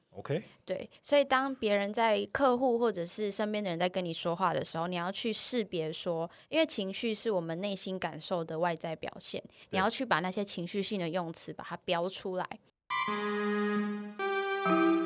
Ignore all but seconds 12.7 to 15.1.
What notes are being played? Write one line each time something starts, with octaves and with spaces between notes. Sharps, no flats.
B5 C6 D6
G#3
G4
F#3 E4